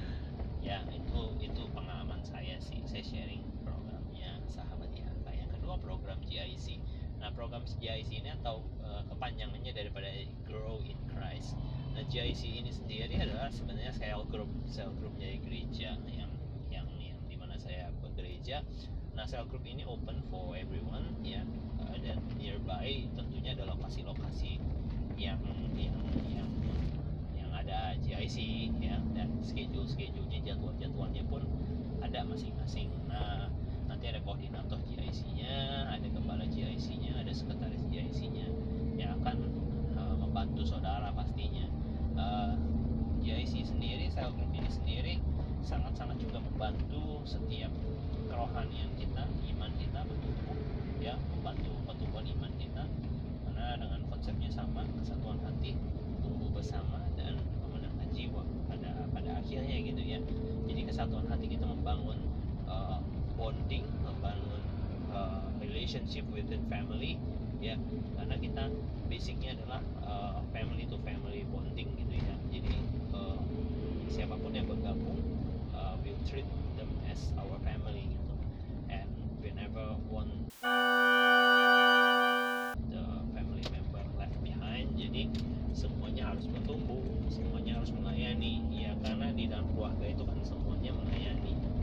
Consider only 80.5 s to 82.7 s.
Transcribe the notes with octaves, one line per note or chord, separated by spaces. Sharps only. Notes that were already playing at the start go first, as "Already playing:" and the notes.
B3 D5 F#5 G5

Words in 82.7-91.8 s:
the family member left behind jadi semuanya harus bertumbuh semuanya harus melayani. Ya karena di dalam keluarga itu kan semuanya melayani.